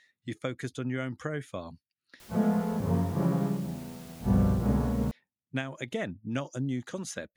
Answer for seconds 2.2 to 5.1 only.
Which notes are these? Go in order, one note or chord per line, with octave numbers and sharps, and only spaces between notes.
F3 G#3 A3 B3
F#2 C#3 F3 A#3
C#3 E3 F3 G3 G#3
E2
G1 C2 B2 F3 G3
C2 B2 D3 G#3 A#3 C#4